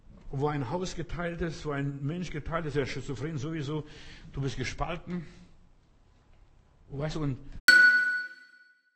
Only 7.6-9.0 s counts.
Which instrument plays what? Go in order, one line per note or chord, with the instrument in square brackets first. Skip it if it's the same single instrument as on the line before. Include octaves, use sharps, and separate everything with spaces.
[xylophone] F#6